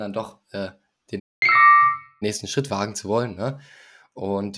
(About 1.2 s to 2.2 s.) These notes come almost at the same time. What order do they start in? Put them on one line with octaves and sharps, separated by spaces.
C7 C#7 E6 A#6 D6